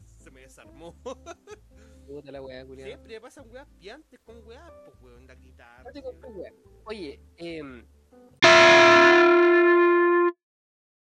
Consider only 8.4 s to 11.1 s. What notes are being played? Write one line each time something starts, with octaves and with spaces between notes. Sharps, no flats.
F4 E5